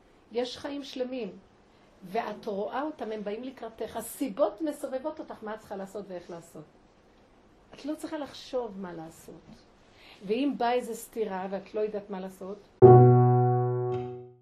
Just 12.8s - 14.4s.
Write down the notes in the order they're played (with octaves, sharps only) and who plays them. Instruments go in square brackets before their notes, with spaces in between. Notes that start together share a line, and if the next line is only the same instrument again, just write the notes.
[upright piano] B2 F#4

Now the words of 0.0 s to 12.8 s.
יש חיים שלמים, ואת רואה אותם, הם באים לקראתך. הסיבות מסובבות אותך מה את צריכה לעשות ואיך לעשות. את לא צריכה לחשוב מה לעשות. ואם באה איזו סתירה ואת לא יודעת מה לעשות,